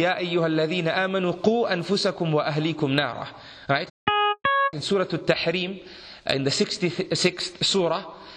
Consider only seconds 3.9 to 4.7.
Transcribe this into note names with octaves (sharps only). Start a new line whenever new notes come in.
G#4
C#5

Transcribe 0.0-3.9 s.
Ya ayyuha alladhina amanu qu anfusakum wa ahlikum nara. Right?